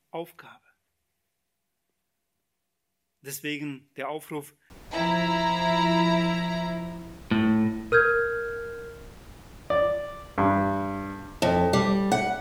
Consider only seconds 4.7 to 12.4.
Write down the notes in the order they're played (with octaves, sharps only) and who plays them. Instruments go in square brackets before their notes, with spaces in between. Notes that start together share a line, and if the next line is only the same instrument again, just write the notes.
[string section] F3 E4 A#5
[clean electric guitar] A2
[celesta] A#4 F6 G6 G#6
[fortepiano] D5
G2
[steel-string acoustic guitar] F2
G3
F#5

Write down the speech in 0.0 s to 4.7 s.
Aufgabe. Deswegen der Aufruf,